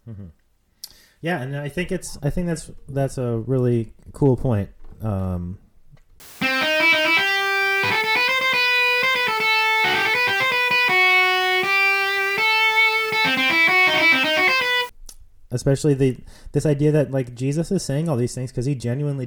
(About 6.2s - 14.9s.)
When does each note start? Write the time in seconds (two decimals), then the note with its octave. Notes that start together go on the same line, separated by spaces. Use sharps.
6.42 C4
6.61 D#4
6.80 E4
6.92 D#4
7.05 E4
7.17 G4
7.83 B4
7.91 A4
8.04 A4
8.16 B4
8.29 C5
8.41 C5
8.53 B4
9.03 C5
9.16 B4
9.28 A4
9.40 A4
9.84 F#4
9.95 G4
10.05 A4
10.15 B4
10.27 G4
10.40 C5
10.52 B4
10.71 B4
10.89 F#4
11.63 G4
12.38 A4
13.12 A4
13.25 C4
13.37 C4
13.50 E4
13.68 F#4
13.87 D#4
13.93 F#4
13.99 E4
14.12 C4
14.24 D#4
14.37 F#4
14.49 C5
14.61 B4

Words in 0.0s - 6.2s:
Mm-hmm. Yeah, and I think it's I think that's that's a really cool point. Um,